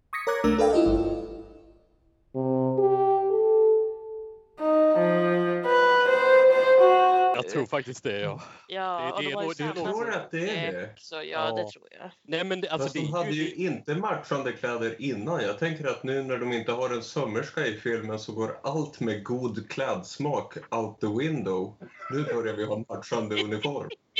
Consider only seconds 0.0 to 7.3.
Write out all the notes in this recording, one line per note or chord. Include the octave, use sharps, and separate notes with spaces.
C#6 D#6 G#6 A#6 B6 C#7
A#4 C#5 A#5 D6 F#6 G#6
C2 A3 D4 A#4 E6
A4 B4 D5 F5 G5
E4 F4 G4 D#5
G1 G2 E4
C3
G4
A4
D#4
F3
B4
C5
C5
F#4